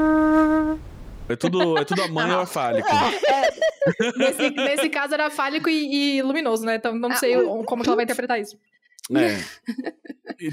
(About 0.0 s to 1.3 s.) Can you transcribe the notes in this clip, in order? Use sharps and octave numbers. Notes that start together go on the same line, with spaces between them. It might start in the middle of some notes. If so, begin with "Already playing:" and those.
Already playing: D#4